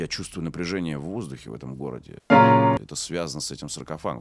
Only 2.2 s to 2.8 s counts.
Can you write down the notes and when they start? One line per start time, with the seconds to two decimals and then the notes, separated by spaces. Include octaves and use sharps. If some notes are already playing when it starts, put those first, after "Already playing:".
2.30 A#2 C#3 F#3 C#4 F4 A#4 F5